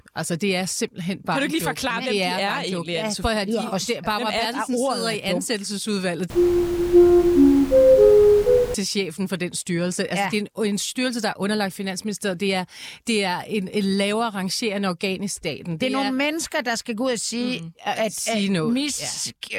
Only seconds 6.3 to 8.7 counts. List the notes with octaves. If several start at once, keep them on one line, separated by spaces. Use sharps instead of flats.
F4
F4
C#4
C5
G#4
B4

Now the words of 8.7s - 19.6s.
til chefen for den styrelse. Altså, Ja. det er en, en styrelse, der er underlagt Finansministeriet. Det er, det er en, en lavere rangerende organ i staten. Det er nogle mennesker, der skal gå ud og sige, mm, at, sige at noget. mis, Ja.